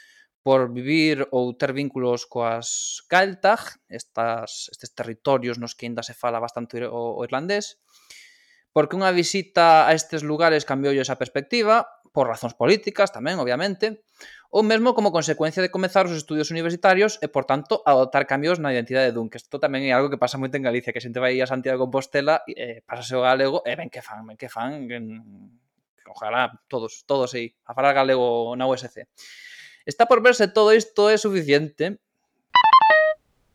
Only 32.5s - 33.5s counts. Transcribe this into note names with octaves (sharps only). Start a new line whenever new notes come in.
B5
A5
C6
A5
D#5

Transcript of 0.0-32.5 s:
por vivir ou ter vínculos coas Gaeltag, estas, estes territorios nos que ainda se fala bastante o, o irlandés, porque unha visita a estes lugares cambiou esa perspectiva, por razóns políticas tamén, obviamente, ou mesmo como consecuencia de comezar os estudios universitarios e, por tanto, adoptar cambios na identidade de dun, que isto tamén é algo que pasa moito en Galicia, que a xente vai a Santiago de Compostela, e, eh, pasase o galego, e ben que fan, ben que fan, en... ojalá todos, todos aí, a falar galego na USC. Está por verse todo isto é suficiente.